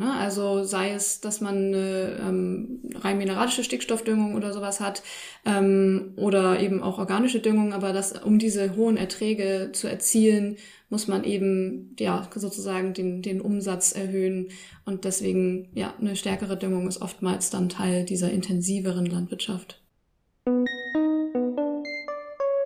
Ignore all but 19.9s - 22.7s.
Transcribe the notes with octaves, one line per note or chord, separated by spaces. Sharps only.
B3
A#6
D#4
B3
D4
C7
D5
C#5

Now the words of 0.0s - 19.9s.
Ne? Also sei es, dass man eine ähm, rein mineralische Stickstoffdüngung oder sowas hat ähm, oder eben auch organische Düngung, aber das, um diese hohen Erträge zu erzielen, muss man eben ja sozusagen den, den Umsatz erhöhen. Und deswegen, ja, eine stärkere Düngung ist oftmals dann Teil dieser intensiveren Landwirtschaft.